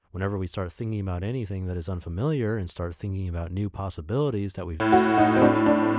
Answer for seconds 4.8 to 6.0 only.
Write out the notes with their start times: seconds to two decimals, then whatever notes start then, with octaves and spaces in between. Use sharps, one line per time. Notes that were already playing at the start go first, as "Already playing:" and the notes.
Already playing: A2
4.92 F#4
5.18 D#4
5.36 C4
5.41 A2 D4
5.66 D4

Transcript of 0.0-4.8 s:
Whenever we start thinking about anything that is unfamiliar and start thinking about new possibilities that we've